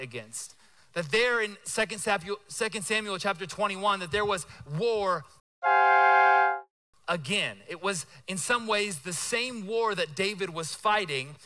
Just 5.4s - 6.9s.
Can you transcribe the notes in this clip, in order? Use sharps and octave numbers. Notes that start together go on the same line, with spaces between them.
G4 C5 F5 F#5 G#5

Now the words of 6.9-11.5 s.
again. It was in some ways the same war that David was fighting